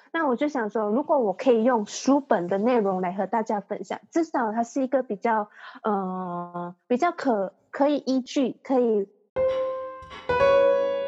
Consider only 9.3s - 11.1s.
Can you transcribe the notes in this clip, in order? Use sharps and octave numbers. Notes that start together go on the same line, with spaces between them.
C5
B4
C#5